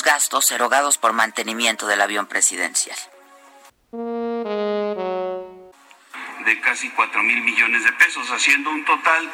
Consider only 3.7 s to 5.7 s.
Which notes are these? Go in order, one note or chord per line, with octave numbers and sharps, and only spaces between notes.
A#3
G#3
F#3